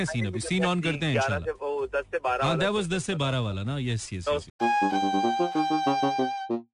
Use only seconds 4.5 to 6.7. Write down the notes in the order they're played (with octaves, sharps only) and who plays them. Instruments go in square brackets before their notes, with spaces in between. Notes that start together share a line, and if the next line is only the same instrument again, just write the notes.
[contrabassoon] A#2 [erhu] G#5
[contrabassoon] G2
[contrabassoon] G2 [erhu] G5
[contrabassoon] G2
G2
A#2
F3
[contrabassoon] D#3 [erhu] G5
[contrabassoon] D#3
C#3
C#3
C3
A#2